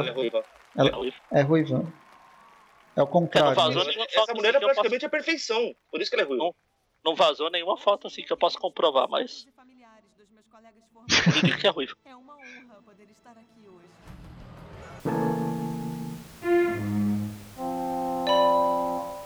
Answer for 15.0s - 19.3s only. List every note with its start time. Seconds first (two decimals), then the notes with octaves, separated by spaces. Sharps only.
15.05 C#3 E3 A3 A#3 G#5 A5
16.43 F4
16.73 G#2
17.58 F3 C4
18.27 D5 B5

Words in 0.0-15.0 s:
Ela é ruiva. ela- É ruiva. É ruiva. É o contrário. vazou nenhuma Essa foto mulher assim é que eu posso- praticamente a perfeição. Por isso que ela é ruiva. Não. Não vazou nenhuma foto assim que eu posso comprovar, mas que é ruivo. É uma honra poder estar aqui hoje.